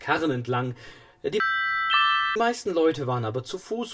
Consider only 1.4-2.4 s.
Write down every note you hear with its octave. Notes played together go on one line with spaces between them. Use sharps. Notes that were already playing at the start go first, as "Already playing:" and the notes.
Already playing: E6 G6 B6
D6 A6 E7 G7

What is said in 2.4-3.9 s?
meisten Leute waren aber zu Fuß